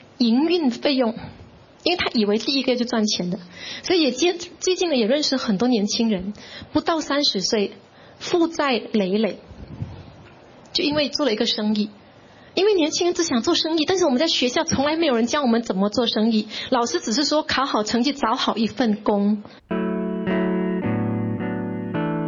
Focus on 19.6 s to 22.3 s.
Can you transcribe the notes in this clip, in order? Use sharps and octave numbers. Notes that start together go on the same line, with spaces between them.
F#3 A3 E4
F#3 A3 E4
A2 F#3 B3 D4
A2 F#3 B3 D4
E3 A3 D4